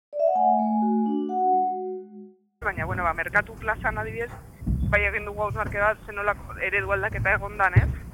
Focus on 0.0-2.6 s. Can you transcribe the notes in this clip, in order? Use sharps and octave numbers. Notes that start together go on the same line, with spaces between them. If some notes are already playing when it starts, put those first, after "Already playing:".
D5
E5
F#5
A3 G#5
A3
F#4
D4
F#4 F#5
G#3